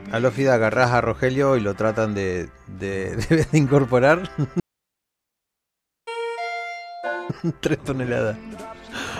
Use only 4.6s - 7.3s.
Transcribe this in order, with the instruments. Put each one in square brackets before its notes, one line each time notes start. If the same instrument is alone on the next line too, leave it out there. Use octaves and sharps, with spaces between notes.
[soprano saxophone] A#4
F5
[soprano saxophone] F4 [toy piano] C5 D5 A5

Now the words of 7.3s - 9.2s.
Tres toneladas.